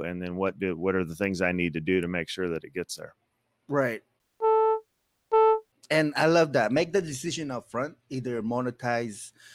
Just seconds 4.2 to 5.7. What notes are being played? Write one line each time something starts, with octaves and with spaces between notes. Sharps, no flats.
A4
A4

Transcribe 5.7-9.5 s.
And I love that. Make the decision up front, either monetize